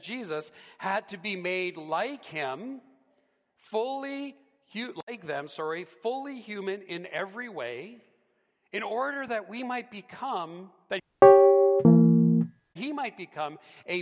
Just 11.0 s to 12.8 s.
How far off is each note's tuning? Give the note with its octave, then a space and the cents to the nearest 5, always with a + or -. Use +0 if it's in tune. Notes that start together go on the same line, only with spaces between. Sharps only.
G4 +5 C#5 +0
E3 +30 A#3 -25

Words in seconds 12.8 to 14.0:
he might become a